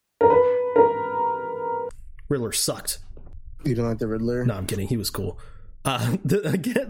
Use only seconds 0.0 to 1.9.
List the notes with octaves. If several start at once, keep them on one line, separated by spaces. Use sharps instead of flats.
A#4
B4
A#4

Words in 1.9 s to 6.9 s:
Riddler sucked. you don't like the Riddler? No, I'm kidding. He was cool. Uh, the, again,